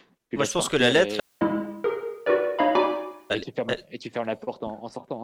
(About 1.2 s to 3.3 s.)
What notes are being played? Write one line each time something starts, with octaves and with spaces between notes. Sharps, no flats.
G#3 E4 D#5
G#4 A#4
F#4 G4 A#4 B4 D5
D#4 C#5 D#5 F5 B5
D#4 F#4 D5 G#5 B5 D6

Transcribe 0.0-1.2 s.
je pense que la lettre.